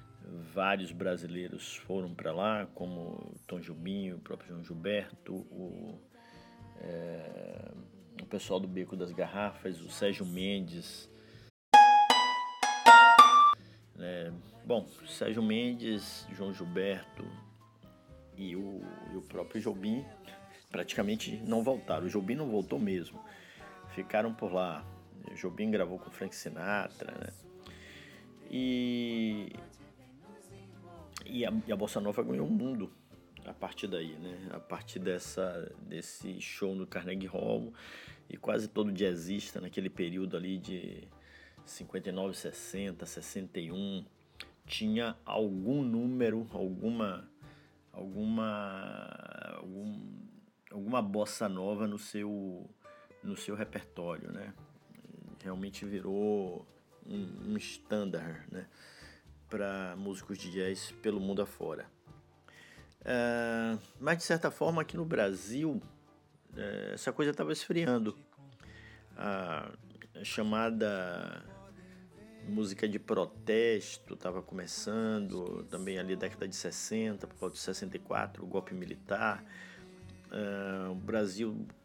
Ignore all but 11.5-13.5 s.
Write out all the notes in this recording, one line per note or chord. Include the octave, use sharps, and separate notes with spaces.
G#5
B5
G#5
F5 A#5
D6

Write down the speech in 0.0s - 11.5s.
vários brasileiros foram para lá, como Tom Jubinho, o próprio João Gilberto, o, é, o pessoal do Beco das Garrafas, o Sérgio Mendes.